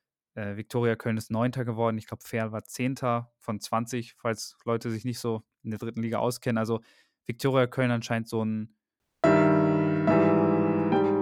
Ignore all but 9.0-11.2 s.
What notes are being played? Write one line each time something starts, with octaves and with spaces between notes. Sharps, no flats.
G2 D#3 G3 E5
G#2 E3 G3 E5
G#2 G3 G5